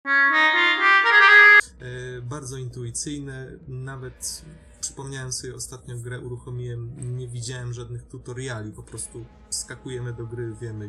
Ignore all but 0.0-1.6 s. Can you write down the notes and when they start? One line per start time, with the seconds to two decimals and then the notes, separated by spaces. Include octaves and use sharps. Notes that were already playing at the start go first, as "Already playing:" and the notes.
0.06 C#4
0.31 D#4
0.55 F4
0.80 G4
1.05 A#4
1.12 G#4
1.20 G4
1.28 G#4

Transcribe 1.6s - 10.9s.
e, bardzo intuicyjne, nawet przypomniałem sobie ostatnio grę, uruchomiłem, nie widziałem żadnych tutoriali, po prostu skakujemy do gry, wiemy